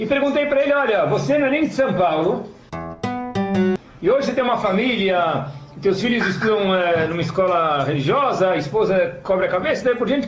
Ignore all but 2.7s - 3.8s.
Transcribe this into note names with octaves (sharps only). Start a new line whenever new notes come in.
E2
B3
G3
F#3